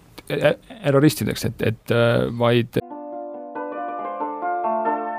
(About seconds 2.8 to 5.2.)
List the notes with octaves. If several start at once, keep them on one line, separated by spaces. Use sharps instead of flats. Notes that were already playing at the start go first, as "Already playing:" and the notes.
Already playing: B3 F4
D4
F4
B3
D4 B4
D5
F4
D5
G#3
C5
D4 A4
F4
A3
D4 A4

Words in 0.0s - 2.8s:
terroristideks, et, et äh, vaid,